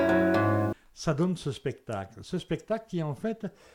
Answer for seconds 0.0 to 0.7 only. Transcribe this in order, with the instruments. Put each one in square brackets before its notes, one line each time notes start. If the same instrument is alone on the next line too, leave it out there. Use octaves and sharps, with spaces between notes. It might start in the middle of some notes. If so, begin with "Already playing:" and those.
Already playing: [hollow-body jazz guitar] F#2 C#4 E4
F#3
G#2